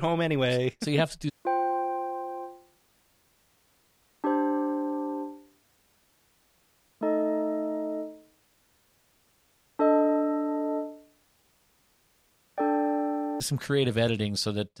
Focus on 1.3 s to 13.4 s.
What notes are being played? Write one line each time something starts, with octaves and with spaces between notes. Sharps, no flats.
F4 C5 G5
D4 G4 C5
A3 D#4 A4 D#5
D4 A4 D#5
D4 A4 D5 G5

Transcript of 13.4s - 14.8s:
some creative editing so that